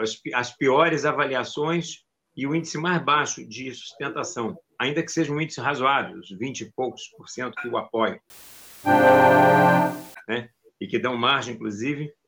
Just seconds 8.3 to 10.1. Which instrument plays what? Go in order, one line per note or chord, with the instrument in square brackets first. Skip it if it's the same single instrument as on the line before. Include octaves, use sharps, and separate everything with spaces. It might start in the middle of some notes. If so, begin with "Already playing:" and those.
[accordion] G#2 C3 F3 D4 G5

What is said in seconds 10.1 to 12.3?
né? e que dão margem, inclusive,